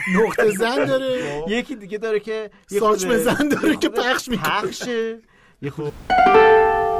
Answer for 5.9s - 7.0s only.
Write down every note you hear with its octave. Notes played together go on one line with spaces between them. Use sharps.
F#5
F5
G4
A4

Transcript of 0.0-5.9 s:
نقطه زن داره. یکی دیگه داره که خورده- زن داره که پخش می‌کنه. پخشه. یه خود خب.